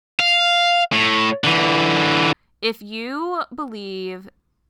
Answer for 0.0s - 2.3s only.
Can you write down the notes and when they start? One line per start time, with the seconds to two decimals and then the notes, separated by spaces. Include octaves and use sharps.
0.19 F5
0.92 A2
1.44 D3 E3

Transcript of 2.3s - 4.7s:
if you believe